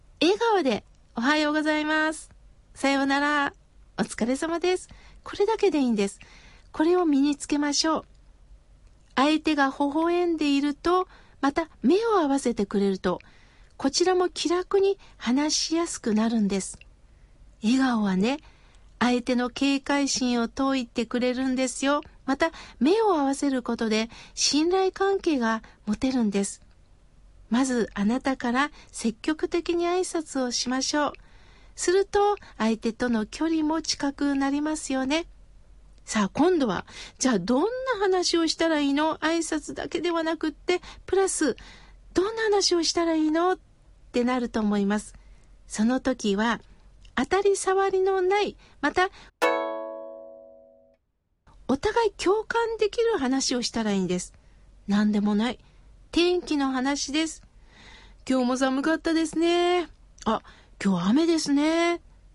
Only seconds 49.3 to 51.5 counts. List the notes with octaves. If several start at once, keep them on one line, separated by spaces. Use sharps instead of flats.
B3 E4 A4 C#5